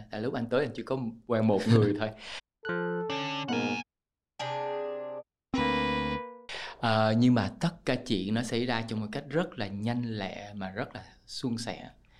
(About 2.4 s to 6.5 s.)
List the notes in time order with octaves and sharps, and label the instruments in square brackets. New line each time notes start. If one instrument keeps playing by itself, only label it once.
[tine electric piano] F3 F#6 [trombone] A4
[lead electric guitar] D3 [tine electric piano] C#4
[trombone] G#2 [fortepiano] B2 A#3 [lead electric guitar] F#5 G#5
[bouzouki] C3 D4 G#4
[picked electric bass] D2 C4 [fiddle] A#3 B4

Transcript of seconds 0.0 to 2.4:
Tại lúc anh tới anh chỉ có quen một người thôi.